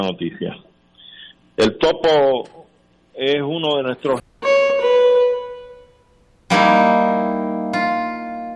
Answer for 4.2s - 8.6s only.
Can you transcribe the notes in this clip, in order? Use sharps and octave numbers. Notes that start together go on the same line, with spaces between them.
C#5
B4
G3 A#3 D#4 E4 A#4
F4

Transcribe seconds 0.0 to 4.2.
noticia. El topo es uno de nuestros